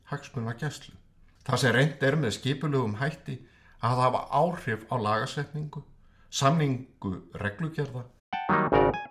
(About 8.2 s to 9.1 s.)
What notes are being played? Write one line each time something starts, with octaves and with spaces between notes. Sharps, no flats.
F#5 G5 A5
D#3 F#3 G3 A#3 D#4
G#1 C#3 F#4 A#4 D5
G#5